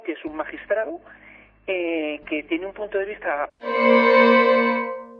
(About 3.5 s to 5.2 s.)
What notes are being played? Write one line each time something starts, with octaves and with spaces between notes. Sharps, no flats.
A#3 C5 D5 B5 C#7